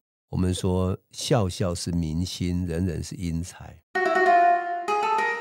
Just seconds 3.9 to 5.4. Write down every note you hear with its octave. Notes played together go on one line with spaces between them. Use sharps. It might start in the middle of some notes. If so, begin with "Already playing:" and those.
F#4
E4
F#4
F4
G#4
A4
A#4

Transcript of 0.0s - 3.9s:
我们说校校是明星，人人是英才。